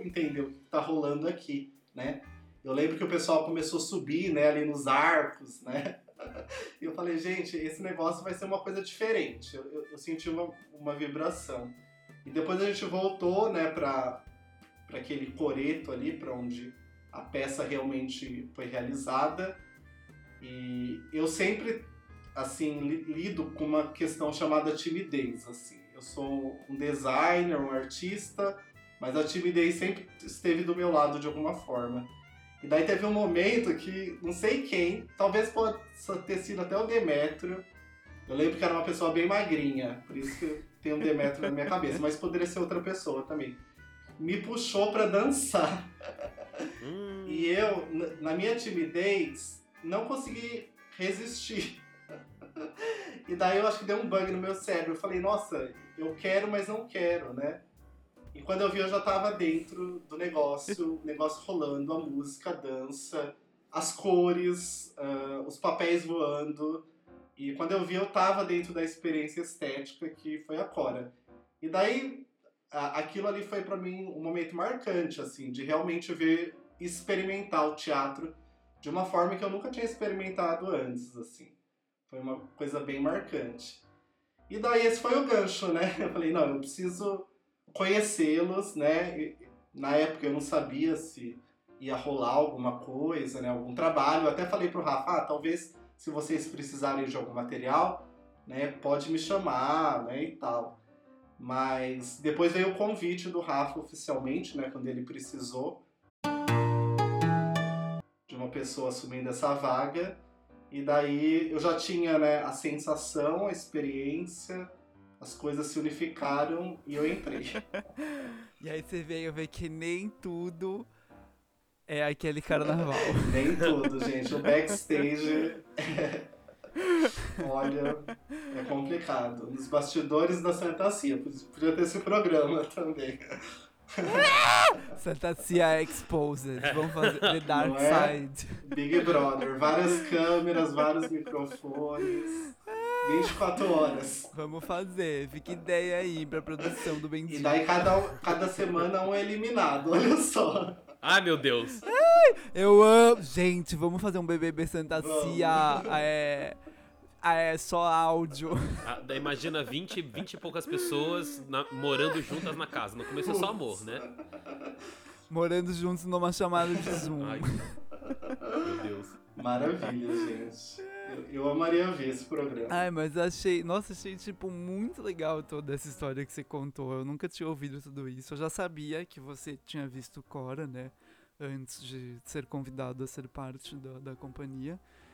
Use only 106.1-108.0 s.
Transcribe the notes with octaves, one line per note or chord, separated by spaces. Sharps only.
D4
A#2
G#4
E3
D5